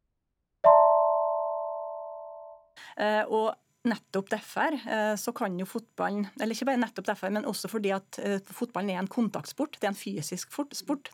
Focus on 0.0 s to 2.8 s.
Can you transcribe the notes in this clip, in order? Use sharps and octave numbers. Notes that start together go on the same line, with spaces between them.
D5 E5 A5 A#5 C6